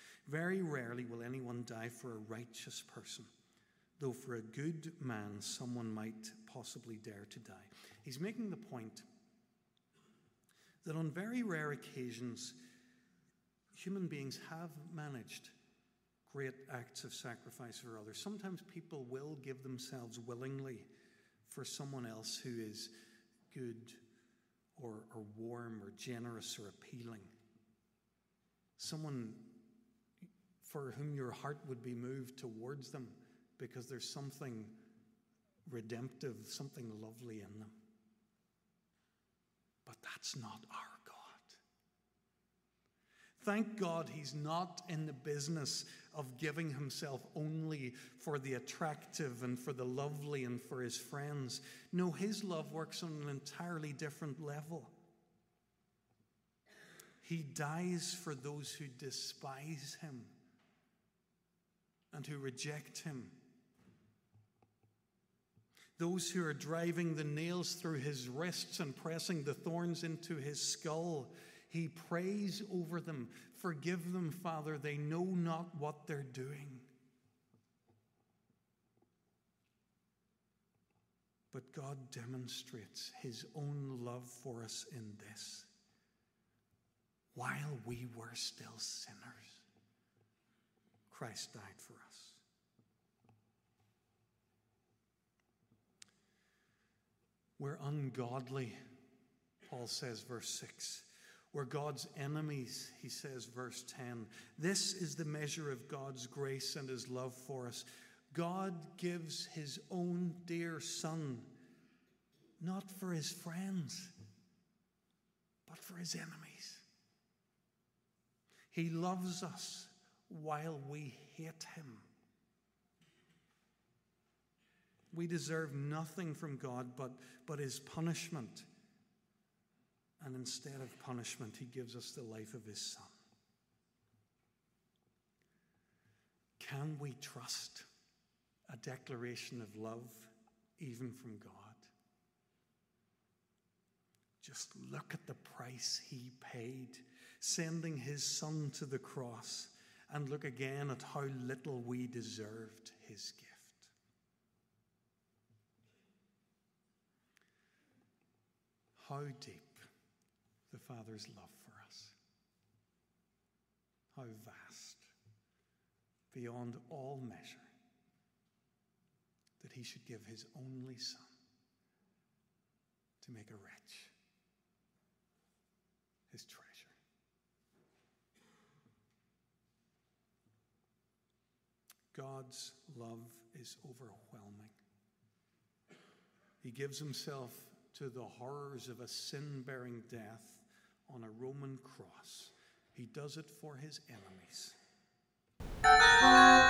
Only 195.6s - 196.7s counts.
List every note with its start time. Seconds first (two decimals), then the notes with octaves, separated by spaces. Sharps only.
195.84 A4 F#5 G5 A6
196.00 A#4 D#6 F#6 G6 A#6
196.22 C4 F#4
196.35 C#6 G#6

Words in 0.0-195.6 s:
Very rarely will anyone die for a righteous person, though for a good man someone might possibly dare to die. He's making the point that on very rare occasions, human beings have managed great acts of sacrifice for others. Sometimes people will give themselves willingly for someone else who is good or, or warm or generous or appealing. Someone for whom your heart would be moved towards them because there's something redemptive, something lovely in them. But that's not our God. Thank God he's not in the business of giving himself only for the attractive and for the lovely and for his friends. No, his love works on an entirely different level. He dies for those who despise him and who reject him. Those who are driving the nails through his wrists and pressing the thorns into his skull he prays over them Forgive them, Father, they know not what they're doing. But God demonstrates his own love for us in this. While we were still sinners, Christ died for us. We're ungodly, Paul says, verse 6. We're God's enemies, he says, verse 10. This is the measure of God's grace and his love for us. God gives his own dear Son, not for his friends, but for his enemies. He loves us while we hate him. We deserve nothing from God but, but his punishment and instead of punishment, he gives us the life of his son. Can we trust a declaration of love even from God? Just look at the price he paid, sending his son to the cross, and look again at how little we deserved his gift. How deep the Father's love for us. How vast, beyond all measure, that He should give His only Son to make a wretch His treasure. God's love is overwhelming. He gives himself to the horrors of a sin bearing death on a Roman cross. He does it for his enemies,